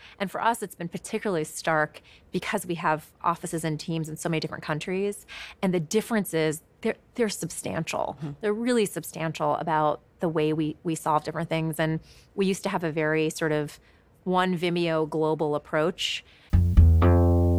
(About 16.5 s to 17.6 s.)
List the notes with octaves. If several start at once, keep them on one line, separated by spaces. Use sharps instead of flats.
F2
E2
F2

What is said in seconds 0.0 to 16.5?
And for us, it's been particularly stark because we have offices and teams in so many different countries. And the differences, they're, they're substantial. Mm-hmm. They're really substantial about the way we we solve different things. And we used to have a very sort of one Vimeo global approach